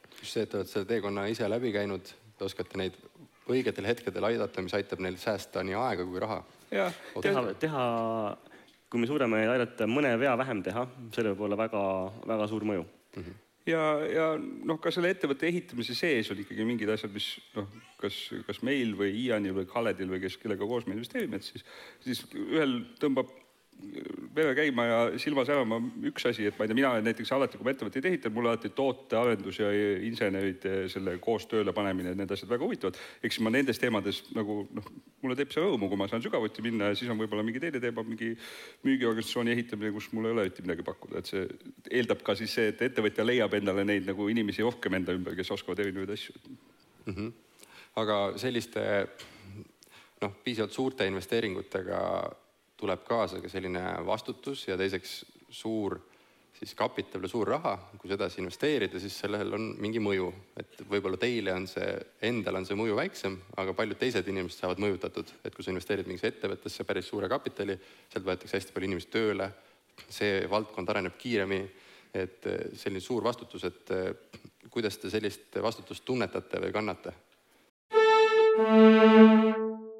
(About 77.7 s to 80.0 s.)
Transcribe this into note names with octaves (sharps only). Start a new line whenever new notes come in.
A4
A3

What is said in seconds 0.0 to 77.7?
just see, et te olete selle teekonna ise läbi käinud, te oskate neid õigetel hetkedel aidata, mis aitab neil säästa nii aega kui raha. Teha, teha kui me suudame aidata mõne vea vähem teha, sellel võib olla väga-väga suur mõju mm. -hmm ja, ja noh, ka selle ettevõtte ehitamise sees on ikkagi mingid asjad, mis noh, kas, kas meil või Ianil või Kaledil või kes, kellega koos me investeerime, et siis, siis ühel tõmbab vere käima ja silma särama üks asi, et ma ei tea, mina näiteks alati, kui ma ettevõtteid ehitan, mulle alati tootearendus ja inseneride selle koos tööle panemine, need asjad väga huvitavad. eks ma nendes teemades nagu noh, mulle teeb see rõõmu, kui ma saan sügavuti minna ja siis on võib-olla mingi teine teema, mingi müügiorganisatsiooni ehitamine, kus mul ei ole eriti midagi pakkuda, et see eeldab ka siis see, et ettevõtja leiab endale neid nagu inimesi rohkem enda ümber, kes oskavad erinevaid asju mm. -hmm. aga selliste noh, piisavalt suurte investeeringutega tuleb kaasa ka selline vastutus ja teiseks suur siis kapital ja suur raha, kui sedasi investeerida, siis sellel on mingi mõju, et võib-olla teile on see, endal on see mõju väiksem, aga paljud teised inimesed saavad mõjutatud, et kui sa investeerid mingisse ettevõttesse päris suure kapitali, sealt võetakse hästi palju inimesi tööle, see valdkond areneb kiiremini, et selline suur vastutus, et kuidas te sellist vastutust tunnetate või kannate?